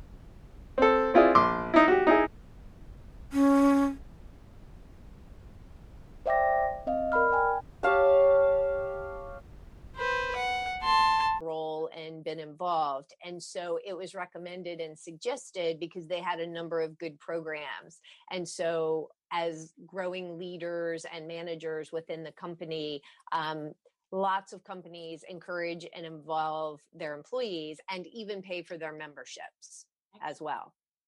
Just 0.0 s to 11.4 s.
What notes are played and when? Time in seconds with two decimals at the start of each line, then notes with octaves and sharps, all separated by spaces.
0.78 C4 A4
1.14 C4 E4 F4 G#4 D5
1.35 A#1 C6 D6
1.74 D#4 E4
1.88 F#4 G4
2.07 D#4 E4 G#4
3.33 C#4
6.26 C5 D5 E5 G5 D6 A#6
6.87 C4 D#5 F5
7.12 A#4 D5 B5 F6
7.32 G5 G#5
7.83 G4 C#5 F5 A5
9.97 B4 C5
10.36 F#5
10.83 A5 C6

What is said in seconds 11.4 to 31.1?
role and been involved. And so it was recommended and suggested because they had a number of good programs. And so, as growing leaders and managers within the company, um, lots of companies encourage and involve their employees and even pay for their memberships as well.